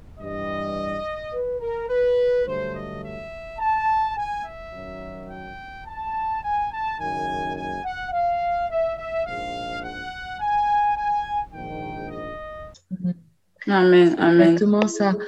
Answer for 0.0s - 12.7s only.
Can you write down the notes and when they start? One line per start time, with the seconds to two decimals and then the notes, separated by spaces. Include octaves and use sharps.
0.20 G2 E3 G3 D#5
1.33 B4
1.61 A#4
1.89 B4
2.46 G2 D3 F#3 A3 C5
2.74 D#5
3.03 E5
3.59 A5
4.16 G#5
4.45 E5
4.72 F#2 D#3 F#3
5.29 G5
5.86 A5
6.43 G#5
6.72 A5
7.00 F#1 F#2 D#3 G#5
7.56 G#5
7.84 F#5
8.13 F5
8.70 E5
8.98 E5
9.26 A#1 G#2 F3 F5
9.83 F#5
10.40 G#5
10.96 G#5
11.52 A#1 G#2 D#3 G5
12.09 D#5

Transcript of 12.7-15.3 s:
Mhm. Amen, amen. Exactement ça.